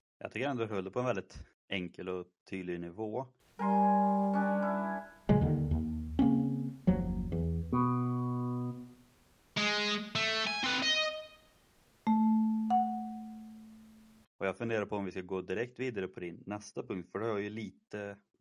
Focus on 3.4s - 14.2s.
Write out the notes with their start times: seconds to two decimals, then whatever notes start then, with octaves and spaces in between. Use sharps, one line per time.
3.59 G3 A#4 G#5 C6
4.33 C#4 D4
4.62 E4
5.29 A#2 C#3 F#3 G#3
5.41 D#2 D3 D#3
5.71 D#2
6.19 C#3 A#3 C4 C#4
6.87 F#1 D#2 F3 F#3
7.32 E2
7.73 B2
9.57 G#3
10.16 A3
10.47 G#5
10.64 C4 B4
10.83 D#5
12.07 A3
12.70 F#5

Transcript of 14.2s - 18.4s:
Och jag funderar på om vi ska gå direkt vidare på din nästa punkt för du har ju lite